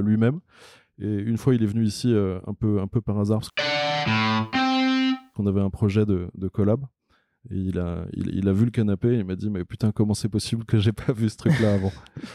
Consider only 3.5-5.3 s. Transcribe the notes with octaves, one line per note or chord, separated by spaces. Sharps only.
D5 F#5
A2
C4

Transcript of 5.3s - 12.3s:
qu'on avait un projet de, de collab et il a il, il a vu le canapé et il m'a dit mais putain comment c'est possible que j'ai pas vu ce truc là avant?